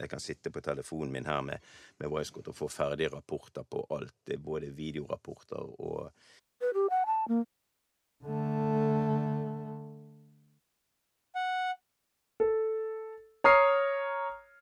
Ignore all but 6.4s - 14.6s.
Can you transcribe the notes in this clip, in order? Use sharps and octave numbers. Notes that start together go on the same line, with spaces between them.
B4
G4
F#5
A5
A#3
D3 A3
F#5
A4
C#5 A#5 D#6 F6 C7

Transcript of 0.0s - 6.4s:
Jeg kan sitte på telefonen min her med, med Boyscott og få ferdige rapporter på alt. Både videorapporter og